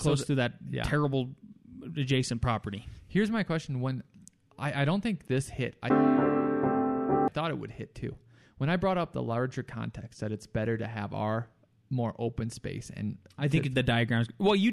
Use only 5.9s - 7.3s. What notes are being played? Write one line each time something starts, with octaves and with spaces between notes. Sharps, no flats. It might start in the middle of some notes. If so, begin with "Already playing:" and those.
Already playing: D3 A3 C4 G4
D3 A3 C4 G4
D3 A3 C4 G4
D3 A3 C4 G4